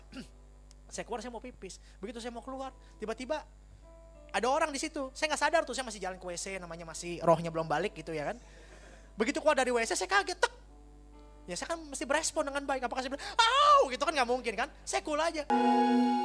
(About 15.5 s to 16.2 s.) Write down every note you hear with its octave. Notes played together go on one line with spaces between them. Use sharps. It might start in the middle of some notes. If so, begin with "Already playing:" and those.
Already playing: B3 F#4 A#4 F5 G#5